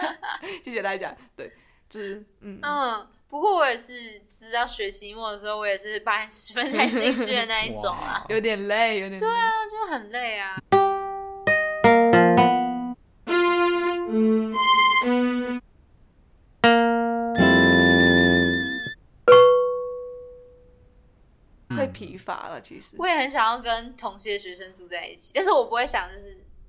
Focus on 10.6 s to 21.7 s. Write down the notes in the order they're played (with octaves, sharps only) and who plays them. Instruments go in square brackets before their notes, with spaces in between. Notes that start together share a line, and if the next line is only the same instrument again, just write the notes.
[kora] G4
D#5
A#3
F3
B3
[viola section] F4
A3
C6
B3
[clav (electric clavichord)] A#3
[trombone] F2 [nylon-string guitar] G3 C4 E4 [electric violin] A6
[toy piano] B4 C#6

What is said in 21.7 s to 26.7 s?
会疲乏了。其实我也很想要跟同系的学生住在一起，但是我不会想就是